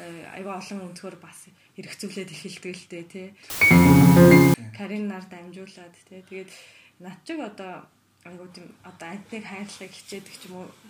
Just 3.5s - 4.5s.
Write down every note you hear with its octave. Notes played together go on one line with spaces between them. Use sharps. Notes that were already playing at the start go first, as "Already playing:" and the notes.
C#7
F2 C7
C#3
F2
F3
C#3 C7